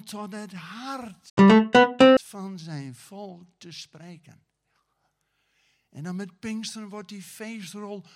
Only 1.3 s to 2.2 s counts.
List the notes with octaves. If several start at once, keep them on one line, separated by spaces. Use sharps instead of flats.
G3
A3
B3
C4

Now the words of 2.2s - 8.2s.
van zijn volk te spreken. En dan met Pinksteren wordt die feestrol